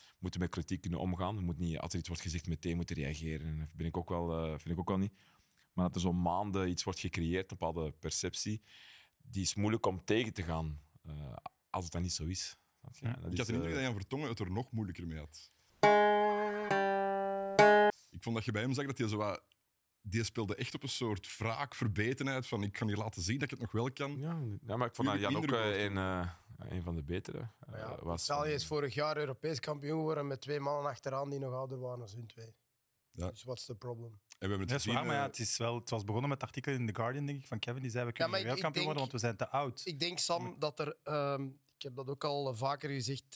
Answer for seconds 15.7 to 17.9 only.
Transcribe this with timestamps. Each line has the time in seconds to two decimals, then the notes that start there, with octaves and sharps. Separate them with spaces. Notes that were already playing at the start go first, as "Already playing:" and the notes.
15.83 G#3
16.71 G3
17.59 G#3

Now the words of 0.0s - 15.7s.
moeten met kritiek kunnen omgaan. Je moet niet, als er iets wordt gezegd, meteen moeten reageren. Dat ben ik ook wel, eh, vind ik ook wel niet. Maar dat er zo maanden iets wordt gecreëerd, een bepaalde perceptie, die is moeilijk om tegen te gaan eh, als het dan niet zo is. Ja. Dat Ik is, had de indruk dat Jan Vertongen het er nog moeilijker mee had.